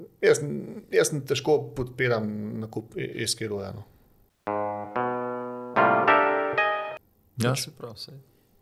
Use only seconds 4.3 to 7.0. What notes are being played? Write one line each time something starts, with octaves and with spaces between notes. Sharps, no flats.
G#2
B2
A2 C3 G3 A#3 F4
D4 G4 A4 A#4 E5
D#5 G#5